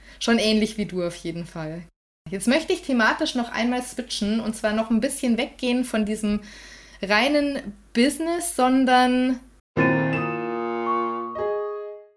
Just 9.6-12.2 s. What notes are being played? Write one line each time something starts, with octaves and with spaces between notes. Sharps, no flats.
F#2 A#2 D#3 C4 E4 A6 D#7
A2
A#2 D#6 E7
C#6
G#4 D#5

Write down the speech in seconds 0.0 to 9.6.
schon ähnlich wie du auf jeden Fall. Jetzt möchte ich thematisch noch einmal switchen und zwar noch ein bisschen weggehen von diesem reinen Business, sondern